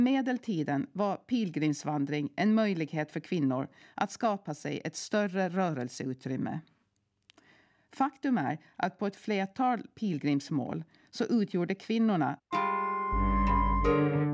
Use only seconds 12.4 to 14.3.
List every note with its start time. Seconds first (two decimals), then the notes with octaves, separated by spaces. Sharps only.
12.53 G3 G#3 F4 C6
13.12 G#1 G2 C#3
13.47 G3
13.84 D3 G#4 A#4 C#5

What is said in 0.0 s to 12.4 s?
medeltiden var pilgrimsvandring en möjlighet för kvinnor att skapa sig ett större rörelseutrymme. Faktum är att på ett flertal pilgrimsmål så utgjorde kvinnorna